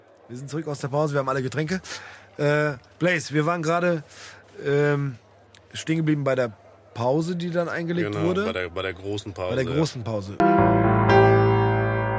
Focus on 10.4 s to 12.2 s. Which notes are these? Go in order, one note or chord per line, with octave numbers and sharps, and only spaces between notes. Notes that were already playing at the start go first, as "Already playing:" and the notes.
Already playing: E3 G3 F4
A1
A2
A1 G4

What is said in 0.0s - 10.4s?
Wir sind zurück aus der Pause, wir haben alle Getränke. Äh, Blaze, wir waren gerade ähm, stehen geblieben bei der Pause, die dann eingelegt Genau, wurde. bei der, bei der großen Pause. bei der großen Pause.